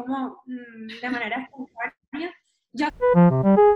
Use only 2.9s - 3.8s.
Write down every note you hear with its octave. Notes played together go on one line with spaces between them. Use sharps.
B4
F3
C3
G3
G#4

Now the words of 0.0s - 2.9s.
como mm, de manera espontánea. Yo